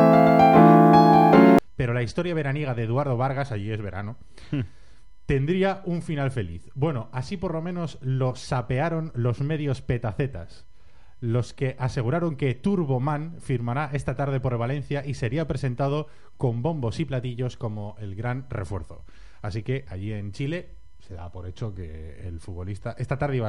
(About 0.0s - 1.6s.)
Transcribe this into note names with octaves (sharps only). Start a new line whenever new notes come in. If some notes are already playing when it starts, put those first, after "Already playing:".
Already playing: E3 A3 C4 E5
F5
F5
G5
E3 A3 D4 F4
G#5
G5
F#3 A3 C#4 F4 F5